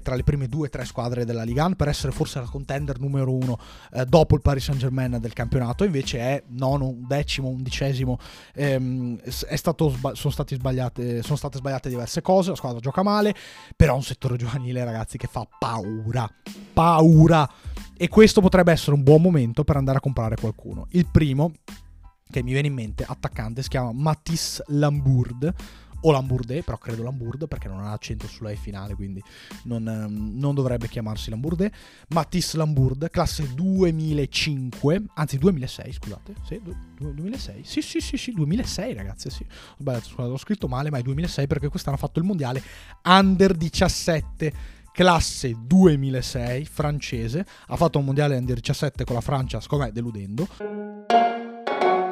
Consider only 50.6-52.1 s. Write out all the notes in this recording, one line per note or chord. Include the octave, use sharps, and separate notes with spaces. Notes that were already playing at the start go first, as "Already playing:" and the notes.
Already playing: G#3
A#3
C#3 C#4
F#3 F#4